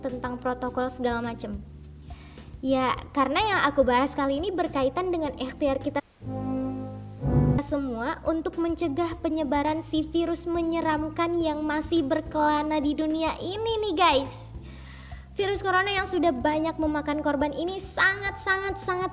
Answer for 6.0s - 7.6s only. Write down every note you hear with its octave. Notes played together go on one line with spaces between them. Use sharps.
G#1 C4
G1 C2 A#2 C#3 B3